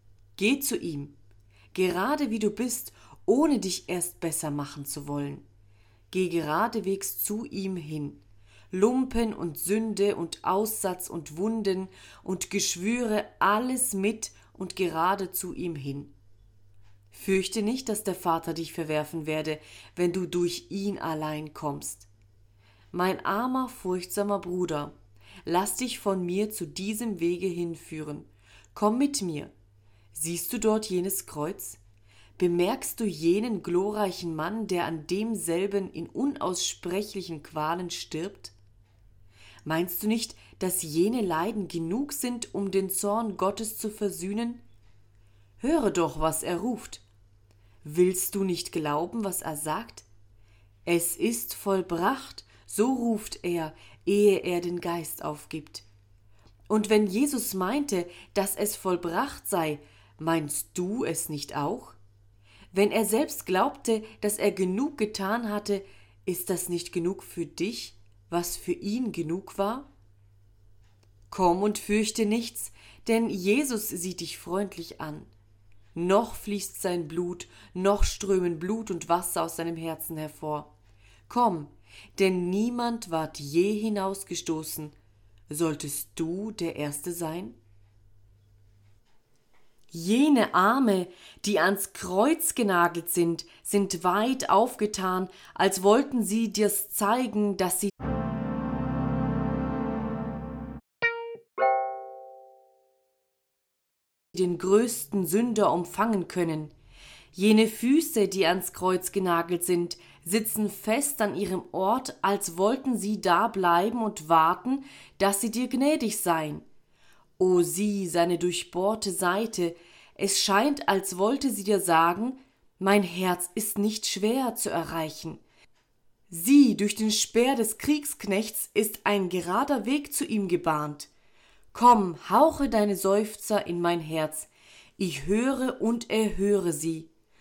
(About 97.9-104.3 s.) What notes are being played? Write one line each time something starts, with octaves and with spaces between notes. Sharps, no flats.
C2 D3 E3 A3 A#3 C4
A#4
G4 A#4 C5 C#5 E5 G5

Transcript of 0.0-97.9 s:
Geh zu ihm, gerade wie du bist ohne dich erst besser machen zu wollen. Geh geradewegs zu ihm hin. Lumpen und Sünde und Aussatz und Wunden und Geschwüre alles mit und gerade zu ihm hin. Fürchte nicht, dass der Vater dich verwerfen werde, wenn du durch ihn allein kommst. Mein armer, furchtsamer Bruder, lass dich von mir zu diesem Wege hinführen. Komm mit mir. Siehst du dort jenes Kreuz? Bemerkst du jenen glorreichen Mann, der an demselben in unaussprechlichen Qualen stirbt? Meinst du nicht, dass jene Leiden genug sind, um den Zorn Gottes zu versühnen? Höre doch, was er ruft. Willst du nicht glauben, was er sagt? Es ist vollbracht, so ruft er, ehe er den Geist aufgibt. Und wenn Jesus meinte, dass es vollbracht sei, meinst du es nicht auch? Wenn er selbst glaubte, dass er genug getan hatte, ist das nicht genug für dich, was für ihn genug war? Komm und fürchte nichts, denn Jesus sieht dich freundlich an. Noch fließt sein Blut, noch strömen Blut und Wasser aus seinem Herzen hervor. Komm, denn niemand ward je hinausgestoßen. Solltest du der Erste sein? Jene Arme, die ans Kreuz genagelt sind, sind weit aufgetan, als wollten sie dir's zeigen, dass sie